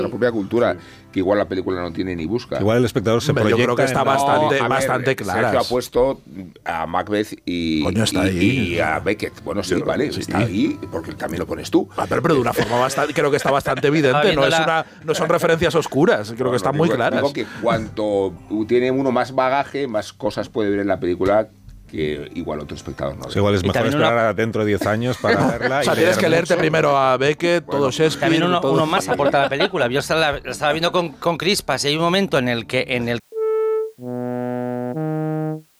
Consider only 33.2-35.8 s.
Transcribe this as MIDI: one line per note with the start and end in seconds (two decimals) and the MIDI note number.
33.35 33.85 69
34.00 34.94 47
34.94 35.54 51